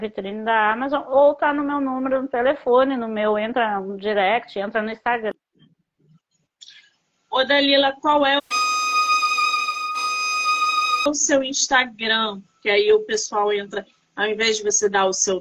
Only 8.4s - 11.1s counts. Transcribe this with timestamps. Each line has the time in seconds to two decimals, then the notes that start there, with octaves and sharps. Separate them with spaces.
8.51 D#6
9.95 D#6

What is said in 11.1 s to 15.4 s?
o seu Instagram? Que aí o pessoal entra ao invés de você dar o seu